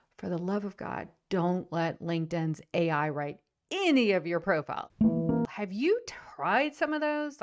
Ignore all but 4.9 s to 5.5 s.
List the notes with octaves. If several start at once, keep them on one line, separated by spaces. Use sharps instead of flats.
A3
E3 A#3
A#3 C#4